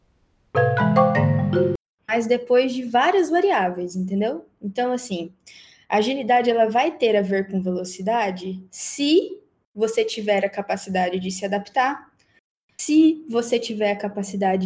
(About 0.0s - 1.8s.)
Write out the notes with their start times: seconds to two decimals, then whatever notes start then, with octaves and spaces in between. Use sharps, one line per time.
0.55 A2 C3 B4 F5 G#6
0.77 E3 G#3 B5 F#6
0.96 C5 F5 G5 C#6 D6
1.15 G#2 D3 A#3 D5 A#6
1.39 G3
1.53 F4 F#4 C5